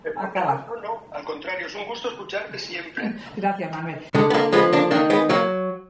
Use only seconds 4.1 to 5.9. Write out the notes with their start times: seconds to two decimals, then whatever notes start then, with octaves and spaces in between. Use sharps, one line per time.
4.15 D3 G#3
4.30 B3
4.34 A#3
4.52 F3 G#3 B3
4.73 A#3 D4
4.91 D#3 A#3 D4
5.10 G#3 B3
5.29 F#3 A#3